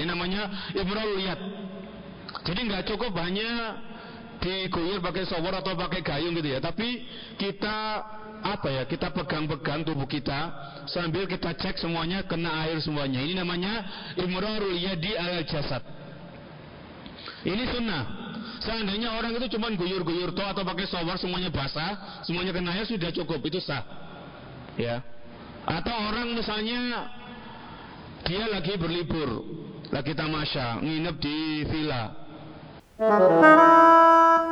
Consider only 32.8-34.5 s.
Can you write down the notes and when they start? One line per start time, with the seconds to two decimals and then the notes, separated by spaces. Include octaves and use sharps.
33.00 A3
33.09 G#3
33.18 F#3
33.27 E3
33.41 D#4
33.56 E4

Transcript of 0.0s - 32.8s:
Ini namanya imrol lihat. Jadi nggak cukup hanya diguyur pakai shower atau pakai gayung gitu ya. Tapi kita apa ya? Kita pegang-pegang tubuh kita sambil kita cek semuanya kena air semuanya. Ini namanya imrarul yadi al jasad. Ini sunnah. Seandainya orang itu cuma guyur-guyur toh atau pakai shower semuanya basah, semuanya kena air sudah cukup, itu sah. Ya. Atau orang misalnya dia lagi berlibur, lagi tamasya, nginep di villa.